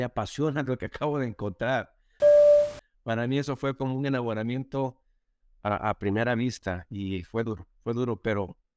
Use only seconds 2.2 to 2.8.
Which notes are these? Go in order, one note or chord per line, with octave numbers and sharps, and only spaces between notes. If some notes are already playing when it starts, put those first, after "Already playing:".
D5